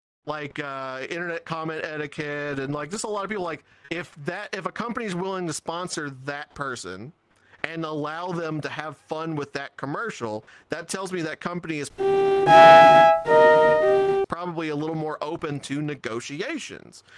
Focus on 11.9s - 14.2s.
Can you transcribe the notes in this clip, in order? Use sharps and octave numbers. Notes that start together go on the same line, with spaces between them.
G4
E5 G#5
A#4 D#5
G4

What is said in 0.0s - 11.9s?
Like uh, internet comment etiquette and like just a lot of people like if that if a company's willing to sponsor that person and allow them to have fun with that commercial, that tells me that company is